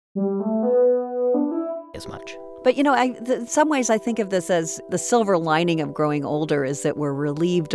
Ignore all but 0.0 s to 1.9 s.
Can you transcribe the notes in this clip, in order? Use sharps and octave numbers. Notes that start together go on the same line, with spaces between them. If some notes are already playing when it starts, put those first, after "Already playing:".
G3
A3
B3
D4
E4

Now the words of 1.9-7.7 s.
as much. But you know, I, th- in some ways, I think of this as the silver lining of growing older is that we're relieved